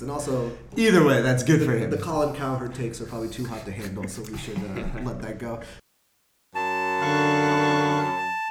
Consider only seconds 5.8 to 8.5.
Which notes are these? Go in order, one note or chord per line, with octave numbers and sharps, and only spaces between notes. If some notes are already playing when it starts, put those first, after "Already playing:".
F#2 A5
D3 F5 C#6 F#6